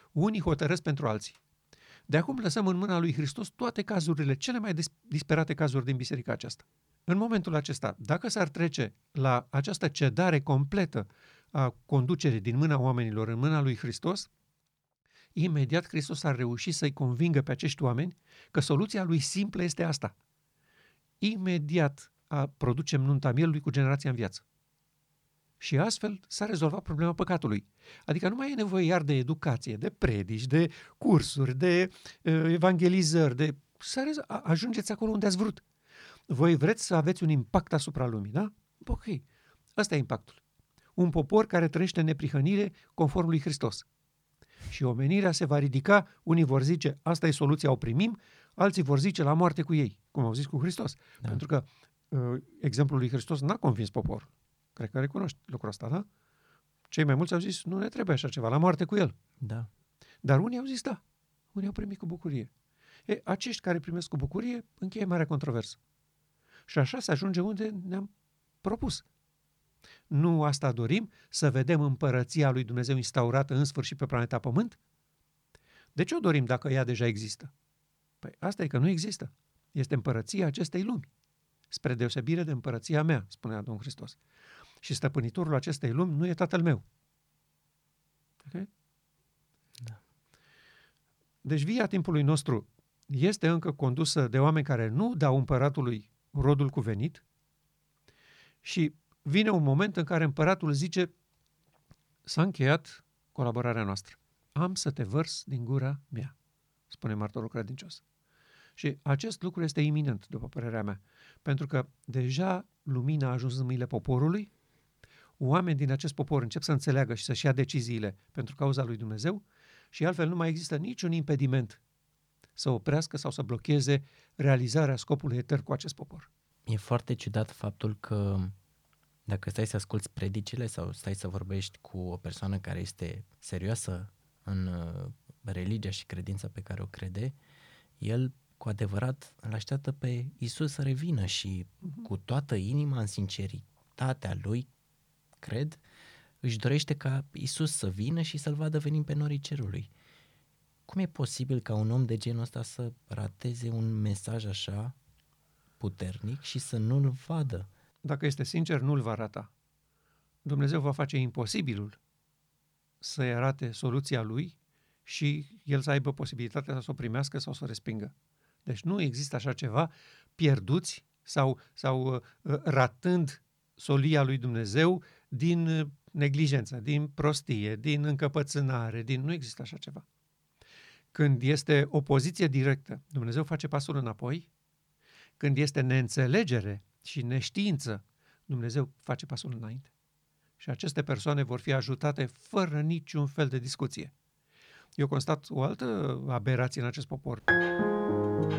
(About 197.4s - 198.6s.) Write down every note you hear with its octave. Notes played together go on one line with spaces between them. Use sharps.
F3 G#6
G#3
G#2
D#3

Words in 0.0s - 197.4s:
Unii hotărăsc pentru alții. De acum lăsăm în mâna lui Hristos toate cazurile, cele mai disperate cazuri din biserica aceasta. În momentul acesta, dacă s-ar trece la această cedare completă a conducerii din mâna oamenilor în mâna lui Hristos, imediat Hristos ar reuși să-i convingă pe acești oameni că soluția lui simplă este asta. Imediat a, producem nunta mielului cu generația în viață. Și astfel s-a rezolvat problema păcatului. Adică nu mai e nevoie iar de educație, de predici, de cursuri, de uh, evangelizări, de... Să ajungeți acolo unde ați vrut. Voi vreți să aveți un impact asupra lumii, da? Ok. Ăsta e impactul. Un popor care trăiește în neprihănire conform lui Hristos. Și omenirea se va ridica, unii vor zice, asta e soluția, o primim, alții vor zice, la moarte cu ei, cum au zis cu Hristos. Da. Pentru că uh, exemplul lui Hristos n-a convins poporul. Cred că recunoști lucrul ăsta, da? Cei mai mulți au zis, nu ne trebuie așa ceva, la moarte cu el. Da. Dar unii au zis, da. Unii au primit cu bucurie. E, acești care primesc cu bucurie încheie marea controversă. Și așa se ajunge unde ne-am propus. Nu asta dorim? Să vedem împărăția lui Dumnezeu instaurată în sfârșit pe planeta Pământ? De ce o dorim dacă ea deja există? Păi asta e că nu există. Este împărăția acestei lumi. Spre deosebire de împărăția mea, spunea Domnul Hristos. Și stăpânitorul acestei lumi nu e tatăl meu. Okay? Da. Deci via timpului nostru este încă condusă de oameni care nu dau împăratului rodul cuvenit și vine un moment în care împăratul zice s-a încheiat colaborarea noastră. Am să te vărs din gura mea, spune martorul credincios. Și acest lucru este iminent, după părerea mea, pentru că deja lumina a ajuns în mâinile poporului, oameni din acest popor încep să înțeleagă și să-și ia deciziile pentru cauza lui Dumnezeu și altfel nu mai există niciun impediment să oprească sau să blocheze realizarea scopului etern cu acest popor. E foarte ciudat faptul că dacă stai să asculți predicile sau stai să vorbești cu o persoană care este serioasă în uh, religia și credința pe care o crede, el cu adevărat îl așteaptă pe Isus să revină și uh-huh. cu toată inima, în sinceritatea lui, cred, își dorește ca Isus să vină și să-l vadă venind pe norii cerului. Cum e posibil ca un om de genul ăsta să rateze un mesaj așa puternic și să nu-l vadă? Dacă este sincer, nu-l va rata. Dumnezeu va face imposibilul să-i arate soluția lui și el să aibă posibilitatea să o primească sau să o respingă. Deci nu există așa ceva pierduți sau, sau uh, ratând solia lui Dumnezeu din uh, neglijență, din prostie, din încăpățânare, din... nu există așa ceva. Când este opoziție directă, Dumnezeu face pasul înapoi. Când este neînțelegere și neștiință, Dumnezeu face pasul înainte. Și aceste persoane vor fi ajutate fără niciun fel de discuție. Eu constat o altă aberație în acest popor.